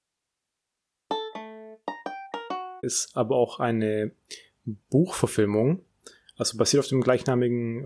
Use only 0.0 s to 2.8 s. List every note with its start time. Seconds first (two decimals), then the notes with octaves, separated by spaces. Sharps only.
1.11 A4
1.35 A3
1.88 A#5
2.06 G5
2.34 A#4
2.50 F#4